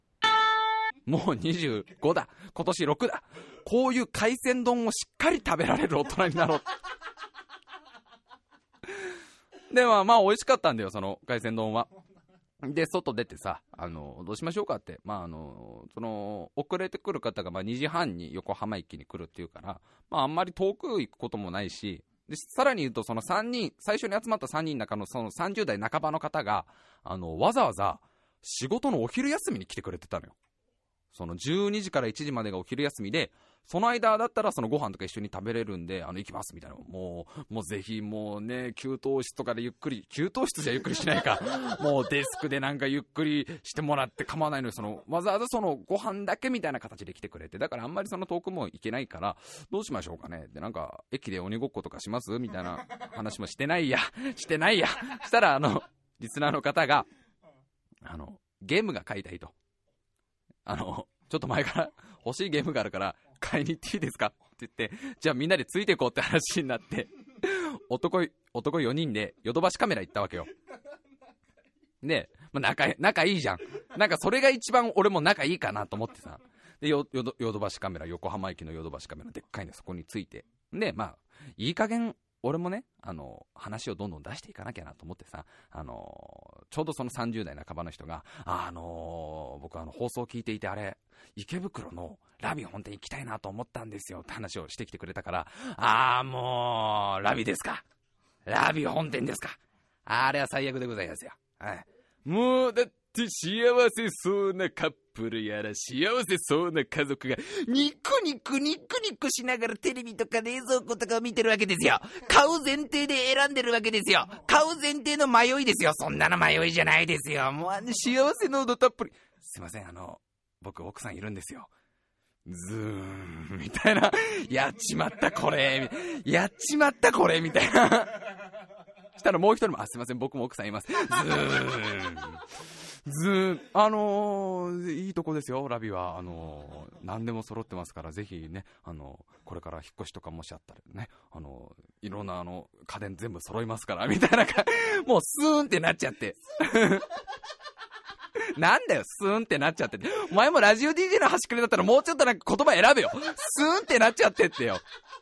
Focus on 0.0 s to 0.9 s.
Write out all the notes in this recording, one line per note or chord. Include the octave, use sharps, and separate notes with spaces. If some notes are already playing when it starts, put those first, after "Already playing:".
A4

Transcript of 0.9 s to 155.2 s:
もう25だ。今年6だ。こういう海鮮丼をしっかり食べられる大人になろう。で、まあまあ美味しかったんだよ、その海鮮丼は。で、外出てさ、あの、どうしましょうかって。まあ、あの、その、遅れてくる方が、まあ、2時半に横浜駅に来るっていうから、まあ、あんまり遠く行くこともないし、で、さらに言うと、その3人、最初に集まった3人の中のその30代半ばの方が、あの、わざわざ、仕事のお昼休みに来てくれてたのよ。その12時から1時までがお昼休みで、その間だったらそのご飯とか一緒に食べれるんで、あの、行きますみたいな。もう、もうぜひもうね、給湯室とかでゆっくり、給湯室じゃゆっくりしないか。もうデスクでなんかゆっくりしてもらって構わないのに、その、わざわざそのご飯だけみたいな形で来てくれて、だからあんまりその遠くも行けないから、どうしましょうかね。で、なんか、駅で鬼ごっことかします？みたいな話もしてないや。してないや。したらあの、リスナーの方が、あの、ゲームが買いたいと。あの、ちょっと前から欲しいゲームがあるから買いに行っていいですかって言って、じゃあみんなでついていこうって話になって、男、男4人でヨドバシカメラ行ったわけよ。で、まあ、仲、仲いいじゃん。なんかそれが一番俺も仲いいかなと思ってさ。で、ヨド、ヨドバシカメラ、横浜駅のヨドバシカメラ、でっかいね、そこについて。で、まあ、いい加減 俺もね、あの、話をどんどん出していかなきゃなと思ってさ、あの、ちょうどその30代半ばの人が、あ、の、僕あの、放送を聞いていてあれ、池袋のラビ本店行きたいなと思ったんですよって話をしてきてくれたから、ああ、もう、ラビですかラビ本店ですかあれは最悪でございますよ。はい。もう、だって幸せそうなカップルやら幸せそうな家族が、ニクニクニクニクしながらテレビとか冷蔵庫とかを見てるわけですよ。買う前提で選んでるわけですよ。買う前提の迷いですよ。そんなの迷いじゃないですよ。もうあの幸せ濃度たっぷり。すいません、あの、僕奥さんいるんですよ。ズーン、みたいな。やっちまったこれ、やっちまったこれ、みたいな。したらもう一人も、あ、すいません、僕も奥さんいます。ズーン。ず、あのー、いいとこですよ、ラビは。あのー、何でも揃ってますから、ぜひね、あのー、これから引っ越しとかもしあったらね、あのいろんなあの、家電全部揃いますから、 みたいなもうスーンってなっちゃって。なんだよ、スーンってなっちゃって。お前もラジオ DJ の端くれだったらもうちょっとなんか言葉選べよ。スーンってなっちゃってってよ。